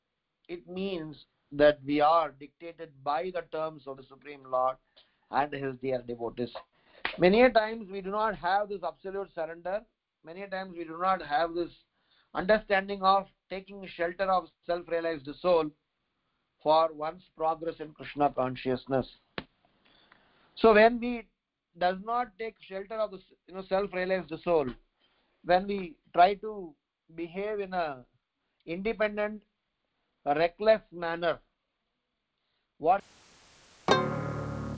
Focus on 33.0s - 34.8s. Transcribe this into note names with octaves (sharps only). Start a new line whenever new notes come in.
D1 D2 C#3 F#4 C5